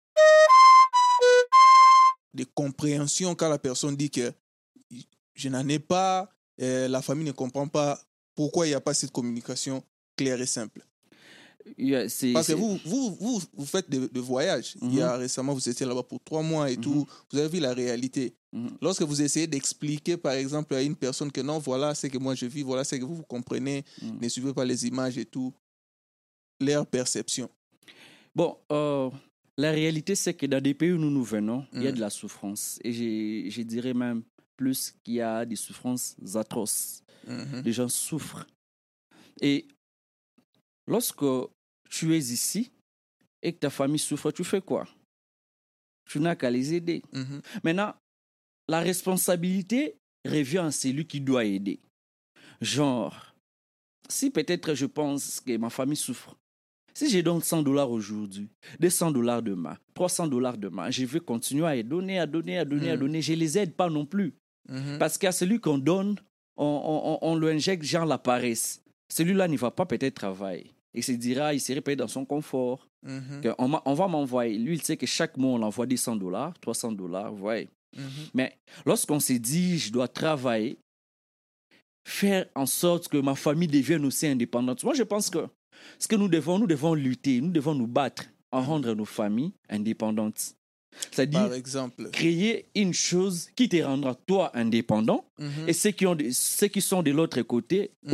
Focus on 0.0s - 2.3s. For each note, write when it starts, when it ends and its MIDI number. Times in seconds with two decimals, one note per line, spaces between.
0.16 0.46 75
0.48 0.82 84
0.93 1.17 83
1.20 1.40 71
1.52 2.08 84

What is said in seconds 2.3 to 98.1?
de compréhension quand la personne dit que je n'en ai pas, euh, la famille ne comprend pas, pourquoi il n'y a pas cette communication claire et simple Yeah, parce que vous, vous, vous, vous faites des des voyages. Il y a récemment, vous étiez là-bas pour trois mois et tout. Vous avez vu la réalité. Mhm. Lorsque vous essayez d'expliquer, par exemple, à une personne que non, voilà ce que moi je vis, voilà ce que vous, vous comprenez, Mhm. ne suivez pas les images et tout, leur perception. Bon, euh, la réalité, c'est que dans des pays où nous nous venons, il y a Mm. de la souffrance. Et je dirais même plus qu'il y a des souffrances atroces. Mhm. Les gens souffrent. Et lorsque tu es ici et que ta famille souffre, tu fais quoi? Tu n'as qu'à les aider. Mhm. Maintenant, la responsabilité revient à celui qui doit aider. Genre, si peut-être je pense que ma famille souffre, si je donne 100 dollars aujourd'hui, 200 dollars demain, 300 dollars demain, je vais continuer à donner, à donner, à donner, à Mm. donner. Je les aide pas non plus. Mhm. Parce qu'à celui qu'on donne, on, on, on, on lui injecte genre la paresse. Celui-là ne va pas peut-être travailler. Il se dira, il serait peut-être dans son confort. Mhm. que on, va m'envoyer. Lui, il sait que chaque mois, on l'envoie des 100 dollars, 300 dollars, vous voyez. Mhm. Mais lorsqu'on s'est dit, je dois travailler, faire en sorte que ma famille devienne aussi indépendante. Moi, je pense que ce que nous devons, nous devons lutter, nous devons nous battre en rendre nos familles indépendantes. C'est-à-dire créer une chose qui te rendra toi indépendant Mhm. et ceux qui, ont, de- ceux qui sont de l'autre côté Mm.